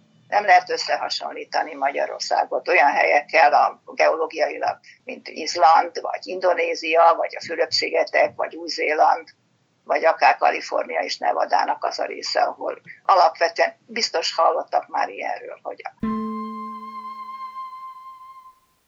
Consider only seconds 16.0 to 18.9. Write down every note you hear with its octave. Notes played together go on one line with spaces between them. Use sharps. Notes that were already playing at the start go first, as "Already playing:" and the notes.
A3 C6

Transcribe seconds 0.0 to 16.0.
Nem lehet összehasonlítani Magyarországot olyan helyekkel a geológiailag, mint Izland, vagy Indonézia, vagy a Fülöp-szigetek, vagy Új-Zéland, vagy akár Kalifornia és Nevadának az a része, ahol alapvetően biztos hallottak már ilyenről, hogy